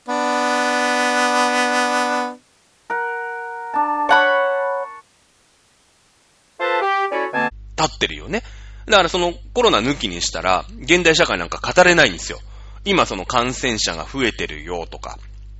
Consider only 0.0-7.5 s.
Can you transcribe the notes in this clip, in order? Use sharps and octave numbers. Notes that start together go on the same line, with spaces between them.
B3 D4
A#4 F#5
D4 A5
C#5 F#5 A5 B5 C#6
F4 A4 B4 C5 A5
G4
C#4 E4 F#4 A4 C#5 D5
B2 D3 A#3 C4 G#5 A5